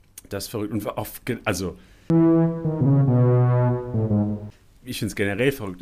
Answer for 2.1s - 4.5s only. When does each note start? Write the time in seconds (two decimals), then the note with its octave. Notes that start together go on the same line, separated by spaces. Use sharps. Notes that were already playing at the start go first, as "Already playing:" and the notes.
Already playing: E3
2.64 D#3
2.81 B2
2.86 C#3
3.08 B2
3.94 A2
4.10 G#2